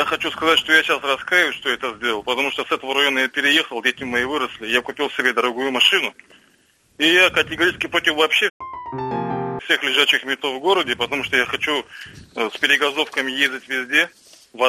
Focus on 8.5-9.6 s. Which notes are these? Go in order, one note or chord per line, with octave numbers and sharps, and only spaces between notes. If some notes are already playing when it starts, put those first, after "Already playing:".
C6
B5
A#5
C3
A5
F3 A#3 G#5
C3 G5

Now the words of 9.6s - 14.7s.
всех лежачих ментов в городе, потому что я хочу э, с перегазовками ездить везде, во